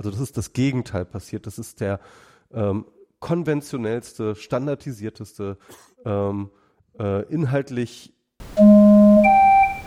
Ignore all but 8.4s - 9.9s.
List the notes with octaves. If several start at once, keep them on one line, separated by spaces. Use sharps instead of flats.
G#3
G5